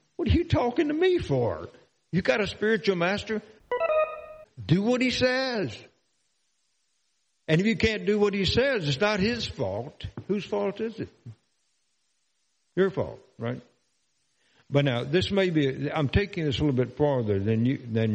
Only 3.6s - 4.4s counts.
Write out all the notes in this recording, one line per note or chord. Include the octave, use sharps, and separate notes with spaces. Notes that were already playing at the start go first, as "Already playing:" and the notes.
B4
E5
D#5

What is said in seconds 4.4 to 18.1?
Do what he says. And if you can't do what he says, it's not his fault. Whose fault is it? Your fault, right? But now, this may be, I'm taking this a little bit farther than you, than